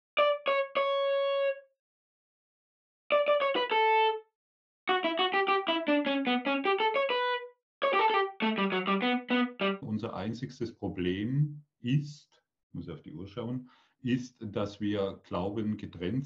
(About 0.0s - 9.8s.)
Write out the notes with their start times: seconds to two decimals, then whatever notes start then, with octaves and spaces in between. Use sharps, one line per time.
0.19 D5
0.48 C#5
0.77 C#5
3.12 D5
3.28 D5
3.42 C#5
3.56 B4
3.71 A4
4.89 F#4
5.04 E4
5.19 F#4
5.34 G4
5.48 G4
5.68 E4
5.88 D4
6.06 C#4
6.27 B3
6.46 C#4
6.65 G4
6.80 A4
6.96 C#5
7.10 B4
7.83 C#5
7.93 G4
7.99 A4
8.10 A4
8.14 G4
8.42 A3
8.58 G3
8.72 F#3
8.87 G3
9.02 B3
9.30 B3
9.61 G3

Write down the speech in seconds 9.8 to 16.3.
Unser einziges Problem ist, ich muss auf die Uhr schauen, ist, dass wir glauben, getrennt